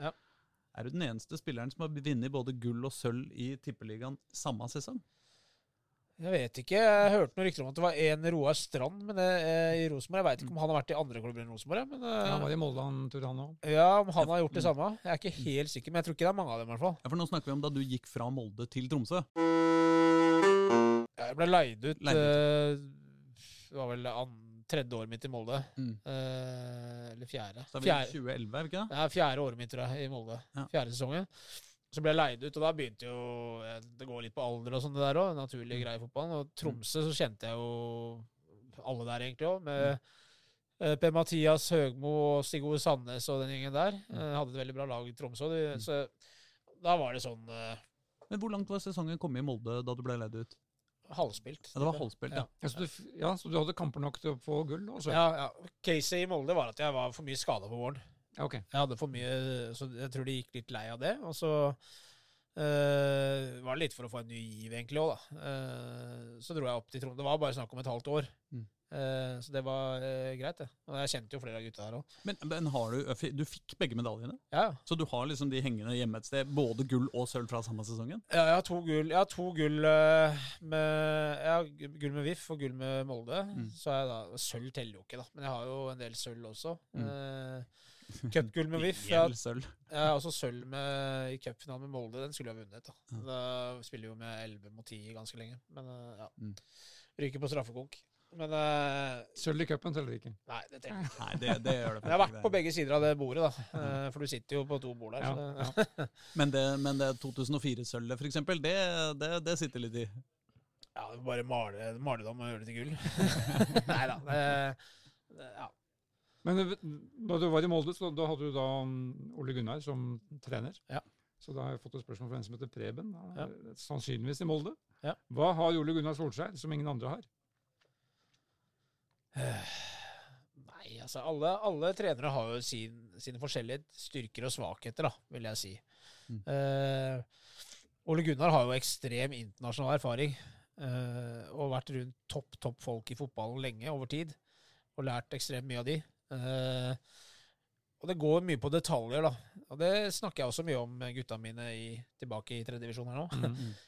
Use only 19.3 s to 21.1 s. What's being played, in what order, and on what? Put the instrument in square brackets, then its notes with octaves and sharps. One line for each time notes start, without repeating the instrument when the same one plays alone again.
[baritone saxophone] E3
G3
A#2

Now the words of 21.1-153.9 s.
Ja, Jeg ble leid ut Leid eh, Det var vel an, tredje året mitt i Molde. Mm. Eh, eller fjerde. Så er vi i Fjerde, 2011, er vi ikke det? ja, fjerde året mitt, tror jeg, i Molde. Ja. Fjerde sesongen. Så ble jeg leid ut, og da begynte jo eh, Det går litt på alder og sånn, det der òg. Naturlig greier i fotballen. Og Tromsø så kjente jeg jo alle der, egentlig òg. Med mm. Per Mathias Høgmo og Stig Ove Sandnes og den gjengen der. Eh, hadde et veldig bra lag i Tromsø. De, så da var det sånn eh, Men Hvor langt var sesongen kommet i Molde da du ble leid ut? halvspilt. Ja, Det var halvspilt, ja. Ja, så du, ja, så du hadde kamper nok til å få gull? Også. Ja, ja. Caset i Molde var at jeg var for mye skada på våren. Ja, ok. Jeg hadde for mye, så jeg tror de gikk litt lei av det. Og så eh, var det litt for å få en ny giv, egentlig òg, da. Uh, så dro jeg opp til Trondheim. Det var bare snakk om et halvt år. Mm. Eh, så det var eh, greit, det. Og jeg kjente jo flere av gutta her òg. Men, men har du, du fikk begge medaljene? Ja, Så du har liksom de hengende hjemme et sted? Både gull og sølv fra samme sesongen? Ja, jeg har to gull, jeg har to gull eh, med Jeg har gull med VIF og gull med Molde. Mm. Så jeg da Sølv teller jo ikke, da. Men jeg har jo en del sølv også. Mm. Eh, Cupgull med VIF. Jeg, har- jeg har også sølv med, i cupfinalen med Molde. Den skulle jeg ha vunnet. Da Da spiller jo med 11 mot 10 ganske lenge. Men eh, ja. Mm. Ryker på straffekonk. Men uh, Sølv i cupen teller ikke. nei, det teller ikke. Nei, det, det gjør det jeg har vært på begge sider av det bordet, da. Eh, For du sitter jo på to bord der. Ja, Så det, Men det, men det 2004-sølvet, for eksempel, det, det, det sitter litt i. Ja, bare male, male det om og gjøre det til gull. Nei da. Ja. Men eh, da du var i Molde, så da hadde du da um, Ole Gunnar som trener. Ja. Så da har jeg fått et spørsmål fra en som heter Preben. Ja. Sannsynligvis i Molde. Ja. Hva har Ole Gunnar Solskjær som ingen andre har? Nei, altså alle, alle trenere har jo sin, sine forskjellige styrker og svakheter, da, vil jeg si. Eh, Ole Gunnar har jo ekstrem internasjonal erfaring. Uh, og vært rundt topp, topp folk i fotballen lenge, over tid. Og lært ekstremt mye av de. Uh, og det går mye på detaljer, da. Og det snakker jeg også mye om med gutta mine i, tilbake i tredjedivisjon her nå.